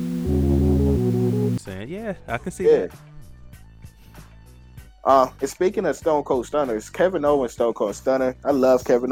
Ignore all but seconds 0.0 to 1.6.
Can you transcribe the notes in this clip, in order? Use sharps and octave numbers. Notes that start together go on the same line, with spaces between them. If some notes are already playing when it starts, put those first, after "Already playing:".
Already playing: F3 B3
D#2 C#3 G#3 C#4 F#4
F4
F#4
G#4
A#2 F#3 B3 F#4
F#4
G#4